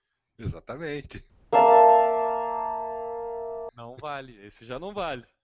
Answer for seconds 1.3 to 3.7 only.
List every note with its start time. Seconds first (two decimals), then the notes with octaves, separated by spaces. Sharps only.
1.52 A#3 E5 F5 A5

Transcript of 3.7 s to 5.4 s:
Não vale. Esse já não vale.